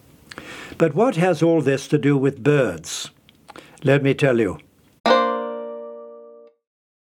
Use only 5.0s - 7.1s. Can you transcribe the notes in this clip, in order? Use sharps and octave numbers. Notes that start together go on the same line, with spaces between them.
A#3 D4 C5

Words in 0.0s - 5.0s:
But what has all this to do with birds? Let me tell you.